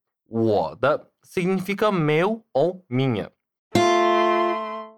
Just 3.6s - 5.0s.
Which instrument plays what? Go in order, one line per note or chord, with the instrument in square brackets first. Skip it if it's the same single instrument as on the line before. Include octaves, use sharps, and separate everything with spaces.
[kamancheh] A3 C6 [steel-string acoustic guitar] F4